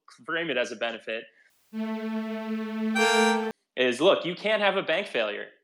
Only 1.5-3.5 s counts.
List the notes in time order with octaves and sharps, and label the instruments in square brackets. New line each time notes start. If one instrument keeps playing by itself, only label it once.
[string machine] A3
[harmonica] A#3 G5 [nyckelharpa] A4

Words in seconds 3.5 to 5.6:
is look, you can't have a bank failure